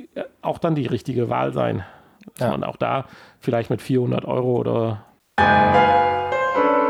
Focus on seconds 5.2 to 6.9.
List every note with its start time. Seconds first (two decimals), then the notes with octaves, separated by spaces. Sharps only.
5.38 F#1 G#2 G#5 G6 A6
5.73 B4 F5 G#5 F6
6.32 C5
6.55 C#4 D4 A4 B4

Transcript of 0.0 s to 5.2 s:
auch dann die richtige Wahl sein. Dass ja. man auch da vielleicht mit 400 Euro oder